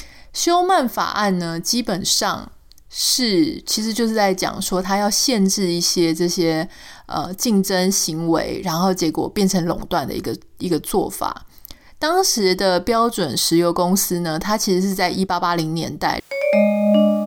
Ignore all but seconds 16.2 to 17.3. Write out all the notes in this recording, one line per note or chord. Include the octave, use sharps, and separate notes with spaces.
C#5
D5
G#3 D#5
D4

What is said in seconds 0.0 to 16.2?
休曼法案呢，基本上是其实就是在讲说，它要限制一些这些呃竞争行为，然后结果变成垄断的一个一个做法。当时的标准石油公司呢，它其实是在一八八零年代。